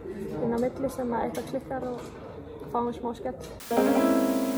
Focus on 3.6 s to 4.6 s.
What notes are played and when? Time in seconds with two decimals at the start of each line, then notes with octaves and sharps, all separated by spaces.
3.71 A#3
3.77 G#3 C4
3.86 A#3 C#4
3.95 C4 E4